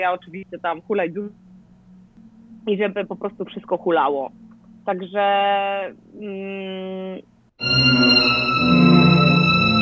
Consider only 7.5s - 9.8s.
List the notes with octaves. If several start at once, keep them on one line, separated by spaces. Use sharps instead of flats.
C2 B2 F6
F6
E6
E2 D3 F3
A1 A2 F3